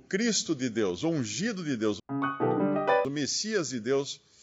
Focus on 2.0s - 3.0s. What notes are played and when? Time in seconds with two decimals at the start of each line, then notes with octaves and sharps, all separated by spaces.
2.09 C#3
2.22 C#6 D#6 F#6
2.40 B2 D#3 F#3 F4 G4 A4
2.57 D3 G3
2.75 G4 D#5
2.87 B4 C#5 D5 G5 B5 A6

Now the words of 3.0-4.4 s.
o Messias de Deus,